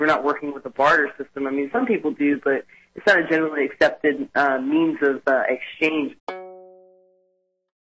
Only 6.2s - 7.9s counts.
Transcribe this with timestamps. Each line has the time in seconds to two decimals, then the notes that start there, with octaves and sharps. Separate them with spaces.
6.28 F#3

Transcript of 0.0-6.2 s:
not working with a barter system. I mean, some people do, but it's not a generally accepted uh, means of uh, exchange,